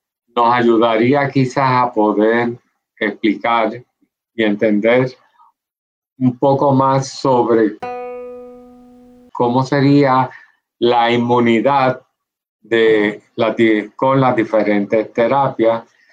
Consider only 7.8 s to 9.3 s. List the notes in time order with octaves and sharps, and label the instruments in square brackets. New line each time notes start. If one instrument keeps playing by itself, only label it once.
[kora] B3